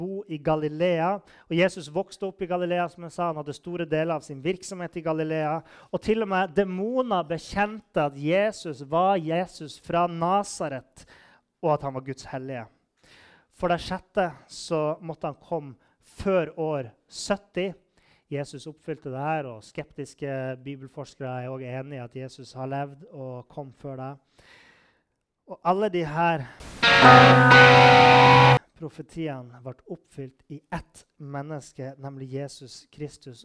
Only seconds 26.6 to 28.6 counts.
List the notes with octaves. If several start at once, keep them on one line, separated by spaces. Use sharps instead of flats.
F#3 A#3
C3 B3
C3 C#4 B4